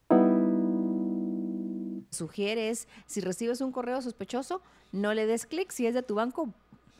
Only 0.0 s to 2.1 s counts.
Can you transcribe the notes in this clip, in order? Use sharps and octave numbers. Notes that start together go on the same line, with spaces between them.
G3 B3 D#4 E4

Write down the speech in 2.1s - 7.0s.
sugiere es, si recibes un correo sospechoso, no le des clic. Si es de tu banco,